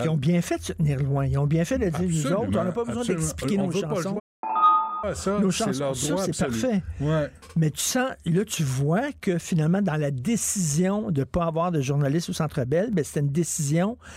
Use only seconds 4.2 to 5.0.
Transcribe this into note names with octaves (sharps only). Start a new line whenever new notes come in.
A5
A#5
D#6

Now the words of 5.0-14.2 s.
à ça, nos chansons, c'est parfait. Ouais. Mais tu sens, là, tu vois que finalement, dans la décision de ne pas avoir de journalistes au Centre Bell, ben, c'était une décision